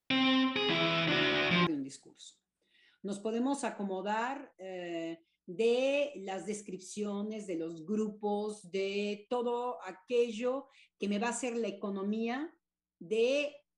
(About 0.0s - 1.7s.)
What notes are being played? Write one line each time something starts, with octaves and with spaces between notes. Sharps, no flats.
C4
G#4
E2 E4
D4 F#4
F3